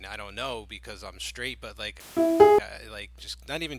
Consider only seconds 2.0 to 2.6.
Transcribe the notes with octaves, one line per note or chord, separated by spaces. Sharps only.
E4
G#4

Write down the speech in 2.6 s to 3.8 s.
I, like just not even